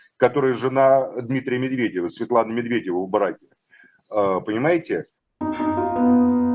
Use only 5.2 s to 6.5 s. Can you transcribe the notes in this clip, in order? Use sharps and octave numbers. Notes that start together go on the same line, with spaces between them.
D#4
D#4
F4
B3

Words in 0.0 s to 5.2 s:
которая жена Дмитрия Медведева, Светланы Медведева в браке. Э, понимаете?